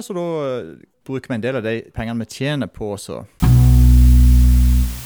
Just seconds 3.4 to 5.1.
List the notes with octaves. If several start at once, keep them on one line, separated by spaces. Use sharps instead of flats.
B1 B3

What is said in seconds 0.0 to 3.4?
så da eh, bruker vi en del av de pengene vi tjener på å